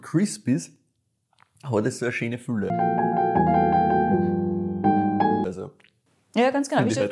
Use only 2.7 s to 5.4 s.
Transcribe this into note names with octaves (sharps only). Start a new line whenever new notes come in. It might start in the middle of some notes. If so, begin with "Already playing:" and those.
Already playing: A#2 F3 F5
G5
G#5
F5
G5
E2 E3 G3 G#5
F5
G5
G5
G5
G2 F3
G#2 G3 G5
G#5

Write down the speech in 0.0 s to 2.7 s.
crisp ist, hat es so eine schöne Fülle.